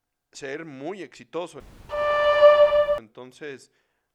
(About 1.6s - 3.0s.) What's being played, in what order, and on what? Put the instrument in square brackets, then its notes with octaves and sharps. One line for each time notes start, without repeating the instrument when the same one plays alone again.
[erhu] D5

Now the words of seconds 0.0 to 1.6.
ser muy exitoso.